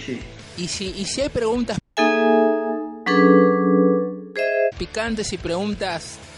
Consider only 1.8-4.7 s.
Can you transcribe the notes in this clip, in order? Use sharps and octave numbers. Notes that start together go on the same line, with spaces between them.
A#3 D#4 G#4 A4 E5 G#5
F#3 C#4 D4 G#4 A4 B4
G#4 C5 D#5 E5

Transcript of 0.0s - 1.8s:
sí. Y si, y si hay preguntas